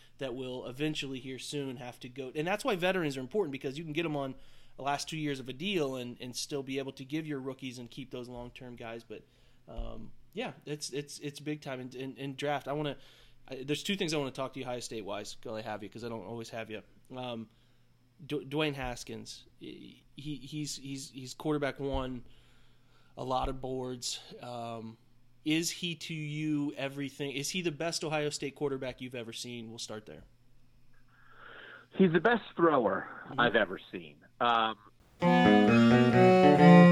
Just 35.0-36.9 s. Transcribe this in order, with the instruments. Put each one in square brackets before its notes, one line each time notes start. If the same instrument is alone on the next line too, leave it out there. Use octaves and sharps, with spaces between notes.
[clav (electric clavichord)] F3 [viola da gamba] B3
[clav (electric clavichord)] G#2
[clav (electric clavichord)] A#2 [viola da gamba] A#3
[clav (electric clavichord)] B2
[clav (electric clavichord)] B2 [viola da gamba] F#3
[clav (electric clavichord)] D3
[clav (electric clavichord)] D3 [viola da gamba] F3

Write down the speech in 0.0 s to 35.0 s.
that will eventually here soon have to go. And that's why veterans are important because you can get them on the last two years of a deal and, and still be able to give your rookies and keep those long term guys. But um, yeah, it's it's it's big time in, in, draft. I want to. There's two things I want to talk to you Ohio State wise. While I have you, because I don't always have you. Um, Dwayne Haskins, he he's he's he's quarterback one, a lot of boards. Um, is he to you everything? Is he the best Ohio State quarterback you've ever seen? We'll start there. He's the best thrower I've ever seen, um,